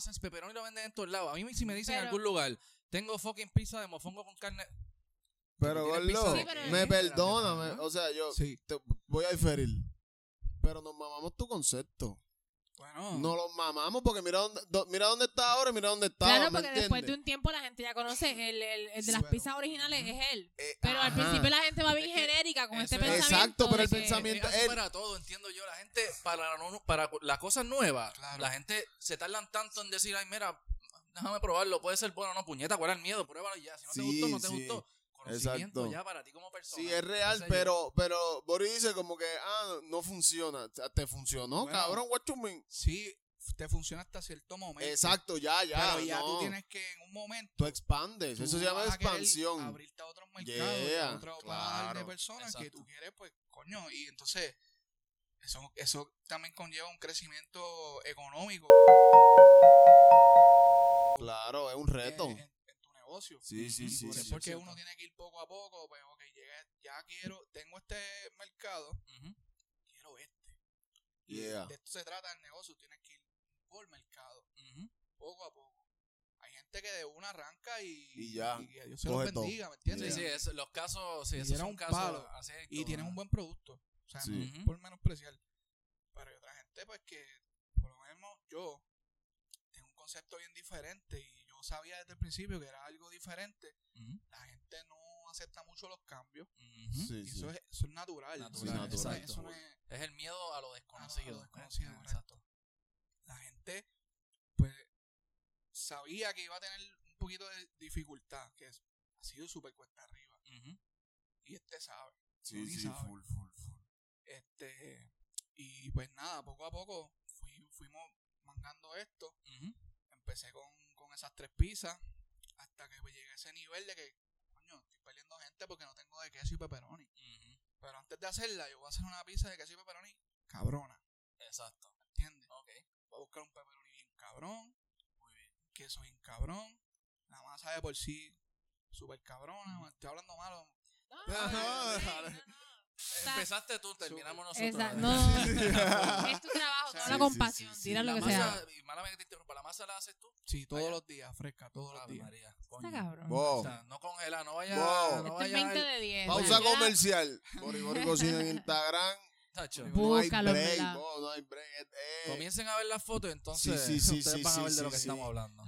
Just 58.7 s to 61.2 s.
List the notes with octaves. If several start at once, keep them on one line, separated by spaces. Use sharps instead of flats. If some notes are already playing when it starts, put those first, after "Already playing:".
Already playing: A#4 C#5 A#5
F#5
A#5
C#5
F5
F5
A#5
F5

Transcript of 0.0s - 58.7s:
sencillo. Pepperoni lo venden en todos lados. A mí, si me dicen en algún lugar, tengo fucking pizza de mofongo con carne. Pero, ¿Tienes gordo? Sí, me. Ajá. O sea, yo Sí. te voy a diferir. Pero nos mamamos tu concepto. Bueno. No los mamamos porque mira dónde, do- mira dónde está ahora y mira dónde estaba. Claro, ¿me porque después de un tiempo la gente ya conoce el, el, el de las pizzas originales es él. Eh, Pero al principio la gente va bien genérica con este es- pensamiento. Exacto, pero el pensamiento- Es para todo, entiendo yo. La gente, para, la no- para las cosas nuevas, Claro. la gente se tardan tanto en decir, ay, mira, déjame probarlo, puede ser bueno o no, puñeta, ¿cuál es el miedo? Pruébalo y ya. Si no te gustó, no te sí. gustó. Exacto. ya para ti como persona. Sí, es real, pero, pero Boris dice como que, ah, no funciona. ¿Te funcionó, Bueno. cabrón? What you mean? Sí, te funciona hasta cierto momento. Exacto, ya, ya. Pero ya no. tú tienes que en un momento. Tú expandes. tú Eso se llama expansión. Abrirte a otros mercados, Yeah, a otro paladar de claro. personas que tú quieres, pues, coño. Y entonces, eso, eso también conlleva un crecimiento económico